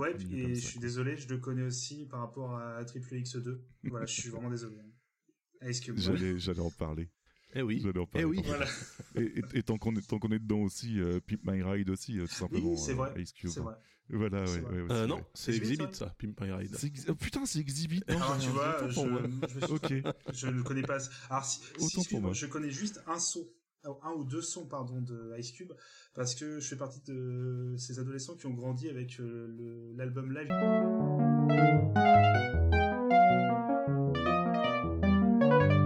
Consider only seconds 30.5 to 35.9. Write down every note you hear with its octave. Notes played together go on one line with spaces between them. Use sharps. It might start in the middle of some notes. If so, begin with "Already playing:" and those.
Already playing: F#3 E5
A3
F#3
D3
A#3
D3
E5
D#3 F5
G#2
G#3 F#5
F5
G#2 E5
F5
B2 F#5
E2
G#3 G5
B3
F#3 F5
B2
A#3
C#4
C#3
E2
D5
F3 D#5
A#3
D#5
B2 D5
E2
G3 D5
A#3
D3 C#5
B4
G2 C#5
D5